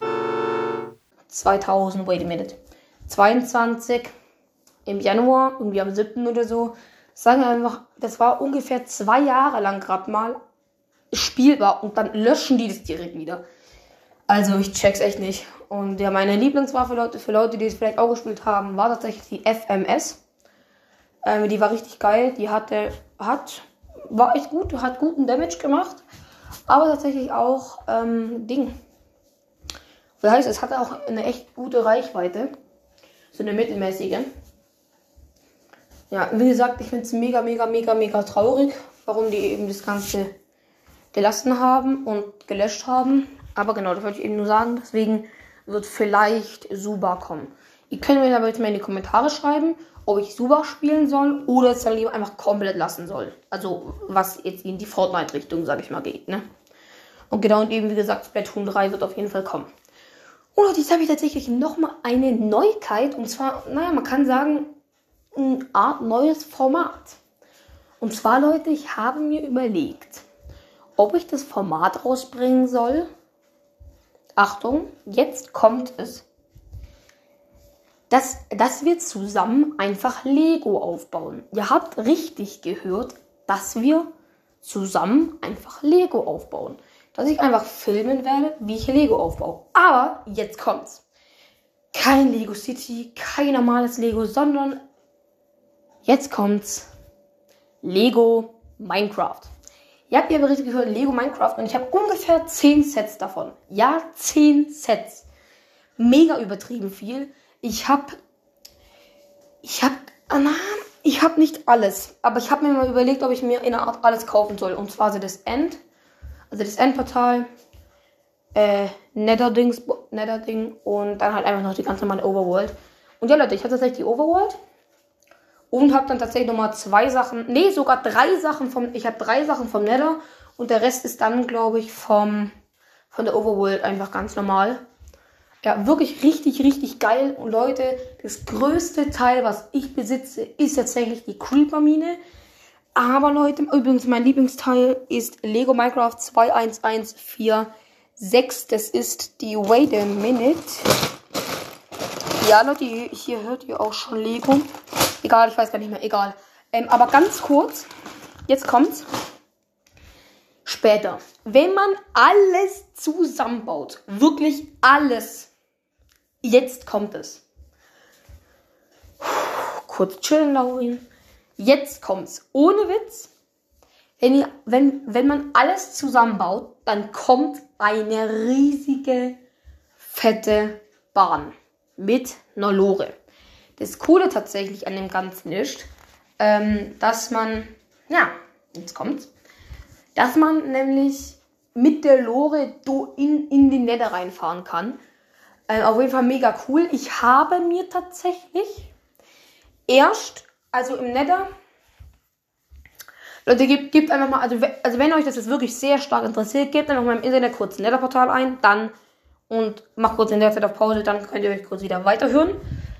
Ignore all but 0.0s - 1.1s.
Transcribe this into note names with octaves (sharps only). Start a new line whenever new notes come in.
A#2 C#3 F#4 A4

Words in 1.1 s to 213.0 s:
2000, wait a minute, 22 im Januar, irgendwie am 7. oder so. Sagen wir einfach, das war ungefähr zwei Jahre lang gerade mal spielbar und dann löschen die das direkt wieder. Also ich check's echt nicht. Und ja, meine Lieblingswaffe, Leute, für Leute, die es vielleicht auch gespielt haben, war tatsächlich die FMS. Ähm, die war richtig geil. Die hatte, hat, war echt gut, hat guten Damage gemacht. Aber tatsächlich auch ähm, Ding. Das heißt, es hatte auch eine echt gute Reichweite. So eine mittelmäßige. Ja, wie gesagt, ich finde es mega, mega, mega, mega traurig, warum die eben das Ganze gelassen haben und gelöscht haben. Aber genau, das wollte ich eben nur sagen. Deswegen wird vielleicht Suba kommen. Ihr könnt mir aber jetzt mal in die Kommentare schreiben, ob ich Suba spielen soll oder es dann lieber einfach komplett lassen soll. Also was jetzt in die Fortnite-Richtung, sag ich mal, geht, ne? Und genau, und eben wie gesagt, Splatoon 3 wird auf jeden Fall kommen. Und jetzt habe ich tatsächlich nochmal eine Neuigkeit. Und zwar, naja, man kann sagen, eine Art neues Format. Und zwar, Leute, ich habe mir überlegt, ob ich das Format rausbringen soll. Achtung, jetzt kommt es dass, dass wir zusammen einfach Lego aufbauen. Ihr habt richtig gehört, dass wir zusammen einfach Lego aufbauen. Dass ich einfach filmen werde, wie ich Lego aufbaue. Aber jetzt kommt's. Kein Lego City, kein normales Lego, sondern jetzt kommt's. Lego Minecraft. Ihr habt ja richtig gehört, Lego Minecraft und ich habe ungefähr 10 Sets davon. Ja, 10 Sets. Mega übertrieben viel. Ich habe ich habe ah, ich habe nicht alles, aber ich habe mir mal überlegt, ob ich mir in einer Art alles kaufen soll und zwar so das End, also das Endportal äh, Netherdings, Netherding und dann halt einfach noch die ganz normale Overworld. Und ja, Leute, ich habe tatsächlich die Overworld und habe dann tatsächlich nochmal zwei Sachen, nee, sogar drei Sachen vom, ich habe drei Sachen vom Nether und der Rest ist dann, glaube ich, vom, von der Overworld einfach ganz normal. Ja, wirklich richtig, richtig geil. Und Leute, das größte Teil, was ich besitze, ist tatsächlich die Creeper-Mine. Aber Leute, übrigens mein Lieblingsteil ist Lego Minecraft 21146. Das ist die Wait a Minute. Ja, Leute, hier hört ihr auch schon Lego. Egal, ich weiß gar nicht mehr, egal. Ähm, aber ganz kurz, jetzt kommt's. Später, wenn man alles zusammenbaut, wirklich alles, Jetzt kommt es. Kurz chillen, Laurin. Jetzt kommt's. Ohne Witz. Wenn, ihr, wenn, wenn man alles zusammenbaut, dann kommt eine riesige, fette Bahn mit einer Lore. Das Coole tatsächlich an dem Ganzen ist, ähm, dass man, ja, jetzt kommt's, dass man nämlich mit der Lore in, in den Nether reinfahren kann. Ähm, auf jeden Fall mega cool. Ich habe mir tatsächlich erst, also im Nether, Leute, gebt, gebt einfach mal, also, also wenn euch das jetzt wirklich sehr stark interessiert, gebt einfach mal im Internet kurz ein Nether-Portal ein, dann und macht kurz in der Zeit auf Pause, dann könnt ihr euch kurz wieder weiterhören.